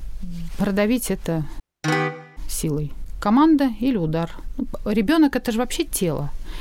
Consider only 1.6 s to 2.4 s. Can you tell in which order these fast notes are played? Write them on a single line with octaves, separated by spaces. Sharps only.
D#3 B3 G4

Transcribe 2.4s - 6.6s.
силой. Команда или удар. Ребенок это же вообще тело.